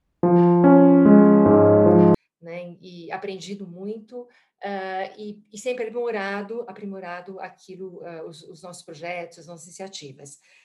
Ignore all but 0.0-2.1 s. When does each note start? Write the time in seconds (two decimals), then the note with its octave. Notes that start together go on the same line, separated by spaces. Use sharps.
0.23 F3
0.64 C#4
1.06 G#3
1.46 G#2
1.86 F3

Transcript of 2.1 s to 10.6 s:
né, e aprendido muito uh, e, e, sempre aprimorado, aprimorado aquilo, uh, os, os, nossos projetos, as nossas iniciativas.